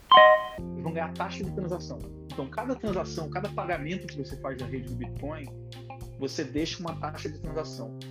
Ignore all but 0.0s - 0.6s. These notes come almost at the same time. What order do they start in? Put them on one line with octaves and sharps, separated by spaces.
C6 F#5 D#5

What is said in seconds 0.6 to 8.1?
Vão ganhar taxa de transação. Então, cada transação, cada pagamento que você faz na rede do Bitcoin, você deixa uma taxa de transação.